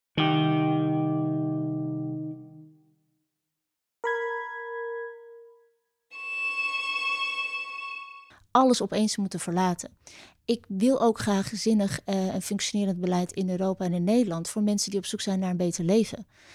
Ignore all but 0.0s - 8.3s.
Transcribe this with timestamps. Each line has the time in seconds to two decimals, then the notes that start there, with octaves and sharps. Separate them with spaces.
0.17 C2 D#3 G4
4.04 A#4 B5 G#6
6.17 C#6 E7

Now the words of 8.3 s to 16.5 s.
alles opeens moeten verlaten. Ik wil ook graag zinnig uh, en functionerend beleid in Europa en in Nederland voor mensen die op zoek zijn naar een beter leven.